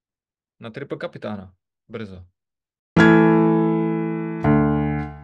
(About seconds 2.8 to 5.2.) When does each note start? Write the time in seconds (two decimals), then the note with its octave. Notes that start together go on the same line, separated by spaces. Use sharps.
2.96 E3 A3 F6 G#6
4.44 D2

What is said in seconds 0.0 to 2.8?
na triple kapitána brzo.